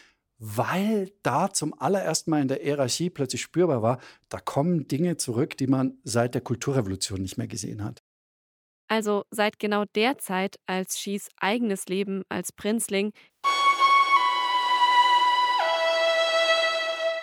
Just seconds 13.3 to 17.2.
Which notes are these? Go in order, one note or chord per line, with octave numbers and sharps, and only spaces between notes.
C#6
C#6
B5
E5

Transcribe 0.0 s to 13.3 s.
weil da zum allerersten Mal in der Xi plötzlich spürbar war, da kommen Dinge zurück, die man seit der Kulturrevolution nicht mehr gesehen hat. Also seit genau der Zeit, als Xis eigenes Leben als Prinzling